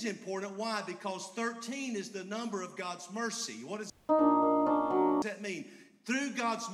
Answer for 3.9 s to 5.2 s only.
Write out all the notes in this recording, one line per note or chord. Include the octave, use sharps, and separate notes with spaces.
D#4
A#2 D4
A#3
C#4 D4
F#3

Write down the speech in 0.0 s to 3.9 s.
is important. Why? Because 13 is the number of God's mercy. What does